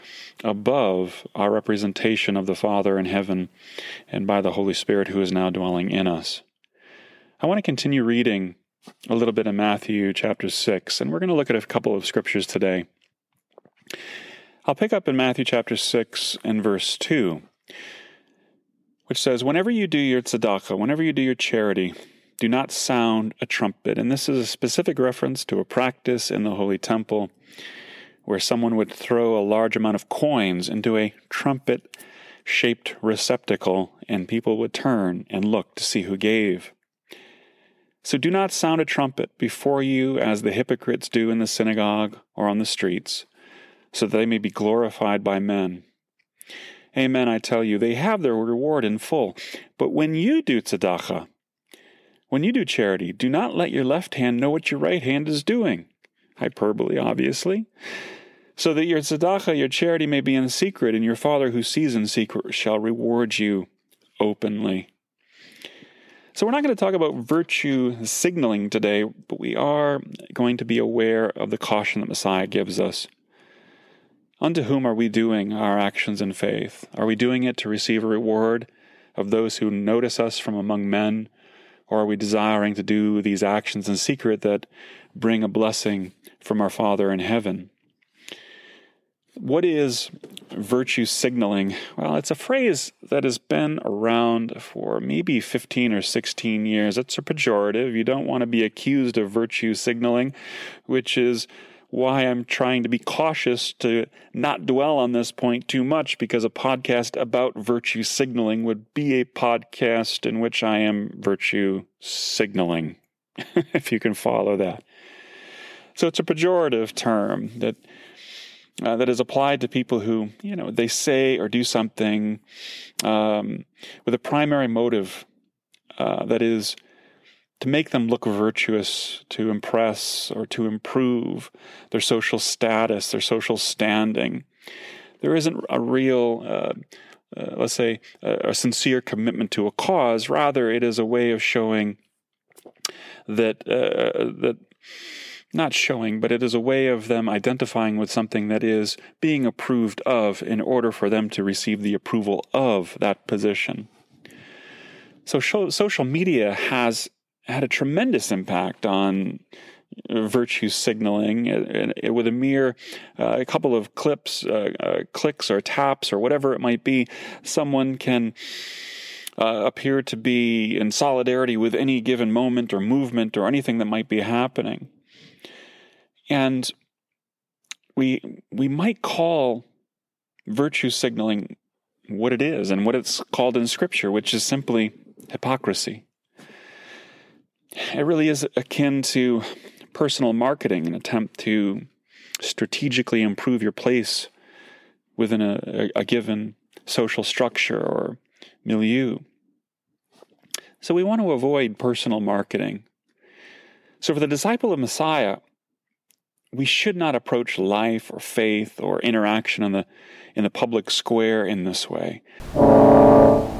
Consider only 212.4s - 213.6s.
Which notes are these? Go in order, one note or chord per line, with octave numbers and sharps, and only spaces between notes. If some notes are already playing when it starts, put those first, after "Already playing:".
D#2 A2 C#3 D5